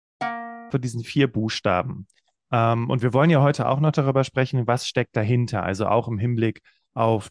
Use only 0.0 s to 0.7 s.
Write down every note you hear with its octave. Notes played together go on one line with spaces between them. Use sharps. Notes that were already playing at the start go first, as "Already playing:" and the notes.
A#3 F#5